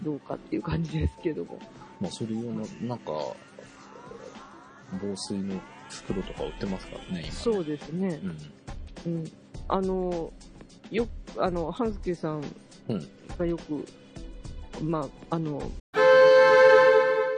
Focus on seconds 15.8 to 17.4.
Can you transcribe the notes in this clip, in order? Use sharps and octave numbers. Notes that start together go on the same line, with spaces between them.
A4 C5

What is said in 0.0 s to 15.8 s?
どうかっていう感じですけども。まあそれ用の、なんか、防水の袋とか売ってますからね、今ね。そうですね。うん。うん。あの、よく、あの、半助さんうん。がよく、まあ、あの、